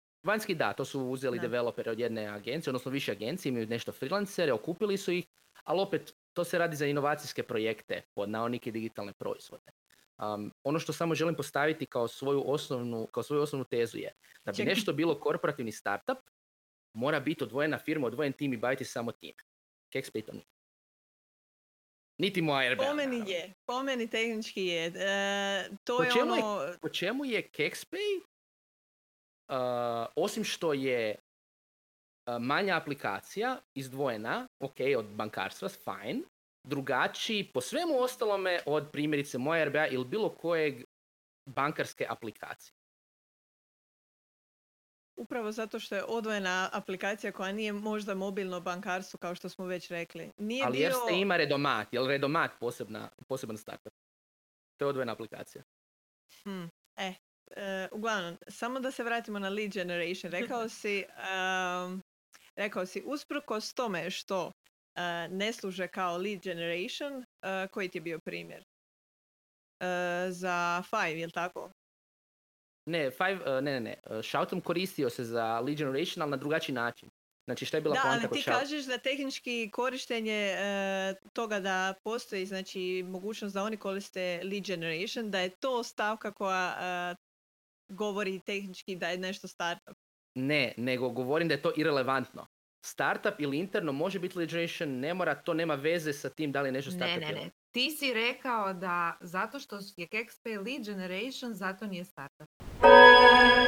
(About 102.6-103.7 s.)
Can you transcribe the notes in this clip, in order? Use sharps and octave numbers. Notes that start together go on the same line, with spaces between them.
B3 A4 C#5 A#5 G#6